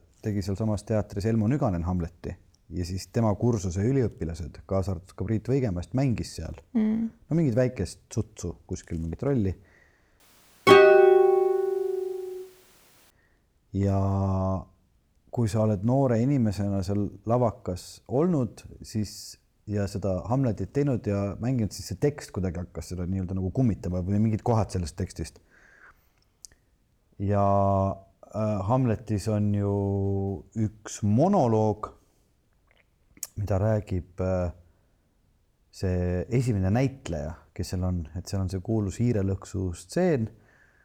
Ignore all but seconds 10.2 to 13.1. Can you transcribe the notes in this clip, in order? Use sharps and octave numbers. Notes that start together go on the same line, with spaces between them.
F#4 G4 D#5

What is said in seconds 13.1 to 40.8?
ja kui sa oled noore inimesena seal lavakas olnud, siis ja seda Hamletit teinud ja mänginud, siis see tekst kuidagi hakkas seda nii-öelda nagu kummitama või mingid kohad sellest tekstist. Ja äh, Hamletis on ju üks monoloog, mida räägib äh, see esimene näitleja, kes seal on, et seal on see kuulus hiirelõksu stseen.